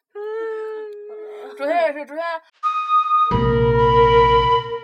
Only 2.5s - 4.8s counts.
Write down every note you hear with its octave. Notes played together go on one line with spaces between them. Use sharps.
D#6
A#1 C3 A#4 B5
B5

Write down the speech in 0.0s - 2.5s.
昨天也也是，昨天